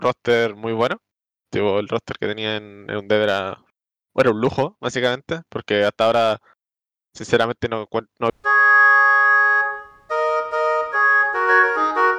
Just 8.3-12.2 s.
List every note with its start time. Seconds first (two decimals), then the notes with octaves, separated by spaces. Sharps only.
8.45 G#4 C#5
10.10 A#4 D#5
10.52 A#4 D#5
10.92 G#4 C#5
11.34 F#4 A#4
11.49 C#5
11.63 A#4
11.76 D#4 G#4
11.96 F#4 A#4